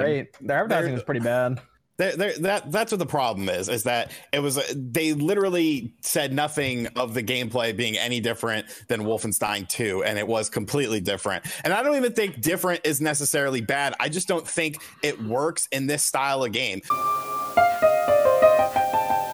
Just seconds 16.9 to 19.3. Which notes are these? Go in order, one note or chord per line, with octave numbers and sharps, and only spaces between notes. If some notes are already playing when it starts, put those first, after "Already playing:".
Already playing: D6
F5
D#5
D5
C5
D#5
G5
G5
A5
G5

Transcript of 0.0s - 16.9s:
great. Their advertising was pretty bad. That that's what the problem is. Is that it was they literally said nothing of the gameplay being any different than Wolfenstein 2, and it was completely different. And I don't even think different is necessarily bad. I just don't think it works in this style of game.